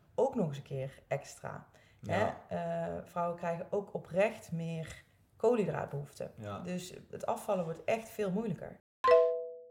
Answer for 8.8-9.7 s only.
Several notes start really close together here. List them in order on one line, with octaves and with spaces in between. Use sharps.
C6 B4 E5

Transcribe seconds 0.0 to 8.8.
ook nog eens een keer extra. Ja. Hè? Uh, vrouwen krijgen ook oprecht meer koolhydraatbehoefte. Ja. Dus het afvallen wordt echt veel moeilijker.